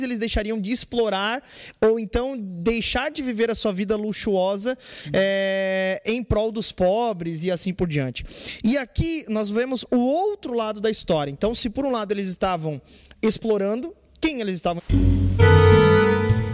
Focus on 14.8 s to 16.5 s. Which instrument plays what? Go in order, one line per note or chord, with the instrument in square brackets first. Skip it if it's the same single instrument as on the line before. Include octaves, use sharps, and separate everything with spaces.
[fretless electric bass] G1 F#2 C#4
[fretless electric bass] F#2 D#3 [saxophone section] B3 A4 A#4
[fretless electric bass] G2 A3
A2